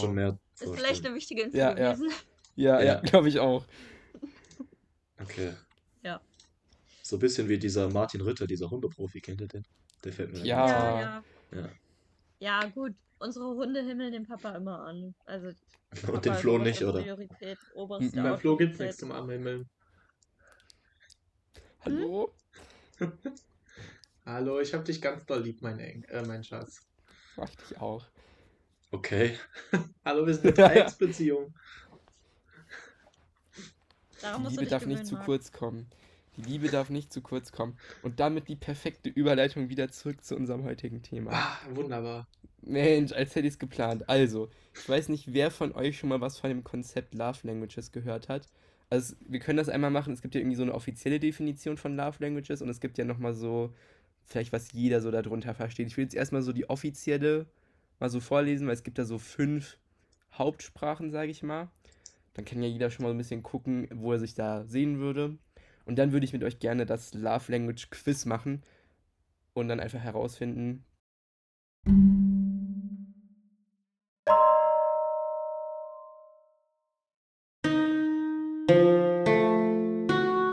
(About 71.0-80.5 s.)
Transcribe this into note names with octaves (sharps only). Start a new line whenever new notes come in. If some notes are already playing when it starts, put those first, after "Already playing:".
G3 G#3
D5 D#5 A#5 C6 E6
D#4
F3
A3
F#4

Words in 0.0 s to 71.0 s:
schon mehr Ist vielleicht eine wichtige Info Ja, ja. gewesen. Ja, ja, Ja. glaube ich auch. Okay. Ja. So ein bisschen wie dieser Martin Ritter, dieser Hundeprofi, kennt ihr den? Der fällt mir Ja. Ja, ja. Ja. Ja, gut. Unsere Hunde himmeln den Papa immer an. Also Papa Und den ist Flo nicht, oberste oder? Priorität, oberste Beim Flo gibt's nichts zum Anhimmeln. Hallo? Hallo, ich hab dich ganz doll lieb, mein, Eng äh, mein Schatz. Mach ich dich auch. Okay. Hallo, wir sind eine Dreiecksbeziehung. Daran Die Liebe darf nicht zu Marc. kurz kommen. Die Liebe darf nicht zu kurz kommen. Und damit die perfekte Überleitung wieder zurück zu unserem heutigen Thema. Ah, wunderbar. Mensch, als hätte ich es geplant. Also, ich weiß nicht, wer von euch schon mal was von dem Konzept Love Languages gehört hat. Also, wir können das einmal machen. Es gibt ja irgendwie so eine offizielle Definition von Love Languages und es gibt ja nochmal so, vielleicht was jeder so darunter versteht. Ich will jetzt erstmal so die offizielle mal so vorlesen, weil es gibt da so fünf Hauptsprachen, sage ich mal. Dann kann ja jeder schon mal ein bisschen gucken, wo er sich da sehen würde. Und dann würde ich mit euch gerne das Love Language Quiz machen und dann einfach herausfinden,